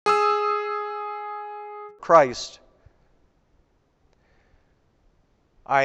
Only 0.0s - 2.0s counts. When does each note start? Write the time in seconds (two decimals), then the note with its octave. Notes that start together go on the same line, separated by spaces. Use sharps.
0.06 G#4 D#6 E6